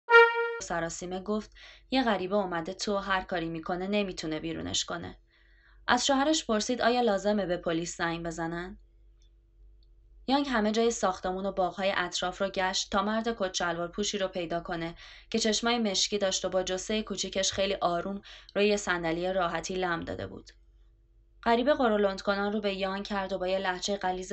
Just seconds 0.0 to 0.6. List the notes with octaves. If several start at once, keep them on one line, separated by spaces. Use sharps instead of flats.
A#4